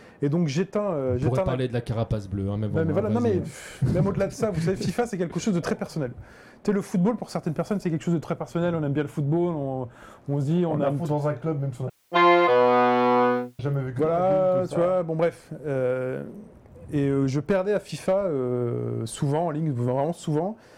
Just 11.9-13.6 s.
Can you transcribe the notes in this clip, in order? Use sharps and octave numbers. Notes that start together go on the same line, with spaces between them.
F3 F4
B2 B3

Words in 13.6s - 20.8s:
jamais vécu voilà, tu ça. vois, bon bref. euh, et euh, je perdais à FIFA euh, souvent en ligne, vraiment souvent.